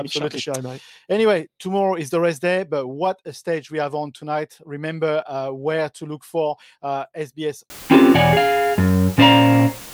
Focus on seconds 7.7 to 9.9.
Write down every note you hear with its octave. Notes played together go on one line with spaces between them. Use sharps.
C4 C#4 F4 G4 A4 B4
E2 B2 C#5 D5 F#5 G#5
G#4 F5
F#2
A#2 C#4 C5 D5 F5 A#5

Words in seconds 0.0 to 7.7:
absolutely. show, mate. Anyway, tomorrow is the rest day, but what a stage we have on tonight. Remember uh, where to look for uh, SBS